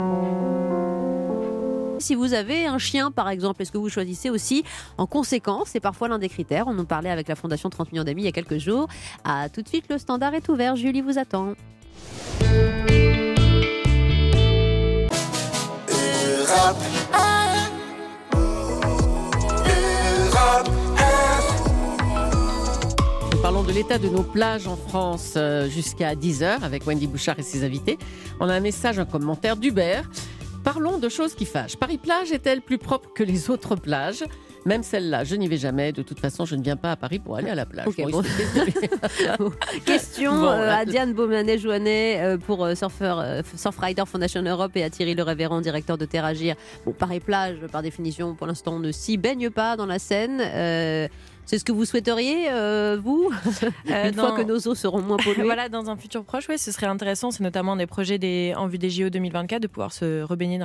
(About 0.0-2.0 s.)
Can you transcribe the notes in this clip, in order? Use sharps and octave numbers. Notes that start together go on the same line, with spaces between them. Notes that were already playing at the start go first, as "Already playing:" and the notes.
Already playing: F#3
F3
C4
F4
C4
A3
C4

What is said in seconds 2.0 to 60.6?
Si vous avez un chien par exemple, est-ce que vous choisissez aussi? En conséquence C'est parfois l'un des critères on en parlait avec la Fondation 30 millions d'amis il y a quelques jours. À tout de suite, le standard est ouvert. Julie vous attend. Parlons de l'état de nos plages en France euh, jusqu'à 10h avec Wendy Bouchard et ses invités. On a un message, un commentaire d'Hubert. Parlons de choses qui fâchent. Paris-Plage est-elle plus propre que les autres plages? Même celle-là, je n'y vais jamais. De toute façon, je ne viens pas à Paris pour aller à la plage. Question euh, à Diane Beaumanet-Jouanet euh, pour euh, Surfer, Surfrider Foundation Europe et à Thierry Le Révérend, directeur de Terragir. Bon, Paris-Plage, par définition, pour l'instant, on ne s'y baigne pas dans la Seine. C'est ce que vous souhaiteriez, euh, vous, euh, une fois que nos eaux seront moins polluées Voilà, dans un futur proche, oui, ce serait intéressant. C'est notamment des projets des, en vue des JO 2024 de pouvoir se rebaigner dans